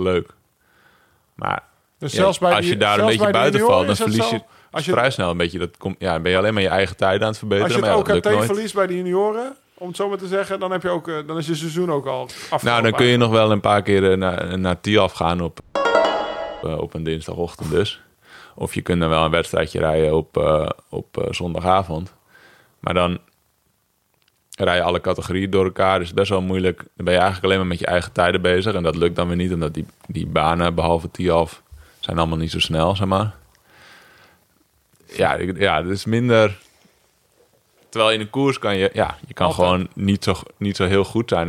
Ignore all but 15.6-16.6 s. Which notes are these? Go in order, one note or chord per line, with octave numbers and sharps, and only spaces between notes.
C#5
A#4
E5
G#4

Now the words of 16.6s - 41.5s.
eh, op een dinsdagochtend dus. Of je kunt dan wel een wedstrijdje rijden op, op zondagavond. Maar dan rij je alle categorieën door elkaar. Dus best wel moeilijk. Dan ben je eigenlijk alleen maar met je eigen tijden bezig. En dat lukt dan weer niet, omdat die, die banen, behalve Tiaf, zijn allemaal niet zo snel, zeg maar. Ja, ik- ja, is minder... Terwijl in een koers kan je... Ja, je kan Altijd. gewoon niet zo, niet zo heel goed zijn.